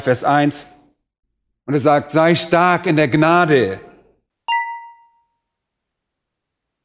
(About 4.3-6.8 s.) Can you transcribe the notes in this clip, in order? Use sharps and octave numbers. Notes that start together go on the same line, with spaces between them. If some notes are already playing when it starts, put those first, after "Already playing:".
A#5 B6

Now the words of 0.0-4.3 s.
Vers 1. Und er sagt, sei stark in der Gnade,